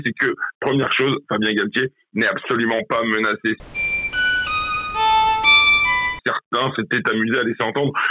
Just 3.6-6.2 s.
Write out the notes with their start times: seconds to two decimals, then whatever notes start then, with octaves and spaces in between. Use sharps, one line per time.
3.76 D7
4.14 F#6
4.48 D#6
4.96 A4
5.44 D6
5.85 B5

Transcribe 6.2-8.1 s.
Certains s'étaient amusés à laisser entendre